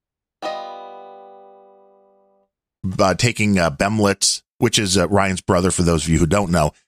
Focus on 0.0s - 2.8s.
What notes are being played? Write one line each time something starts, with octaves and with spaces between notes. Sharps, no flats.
G3 B3 F4 D#5